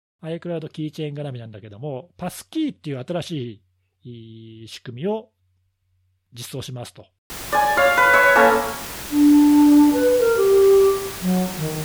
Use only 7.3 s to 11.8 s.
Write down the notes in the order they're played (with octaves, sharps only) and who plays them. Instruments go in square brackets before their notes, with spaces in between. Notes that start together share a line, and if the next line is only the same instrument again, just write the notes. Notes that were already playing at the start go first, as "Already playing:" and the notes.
[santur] D5 G#5
C#5 F5
B4
C#5 E5
A#3 C#4 A4
[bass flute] D4
B4
A#4
G4
F#3
D#3